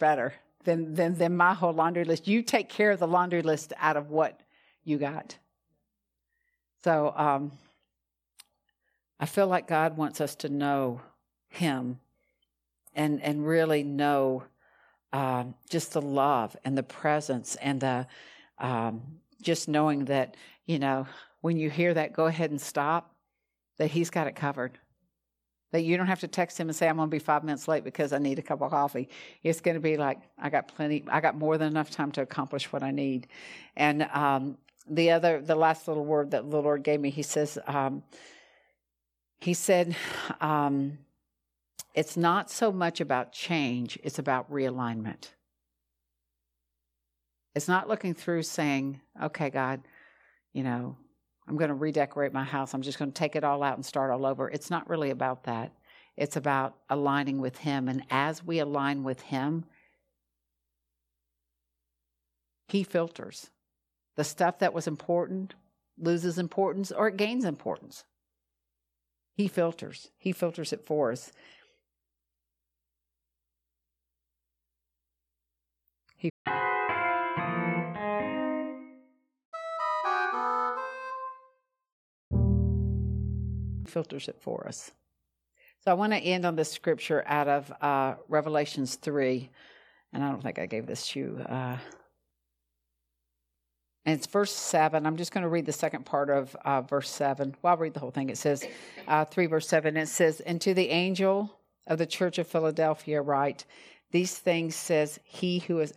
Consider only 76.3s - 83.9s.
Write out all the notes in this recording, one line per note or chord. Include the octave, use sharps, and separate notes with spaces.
F#4 G#4 B4 C5
E4 F4 C5 F5
E3 F3 A#3 A4 D#6
G#3
C4 D#4
E5
D#5 B5
F#4 G4 G5 G#5
B3 A4
C5
D#2 A#2 G3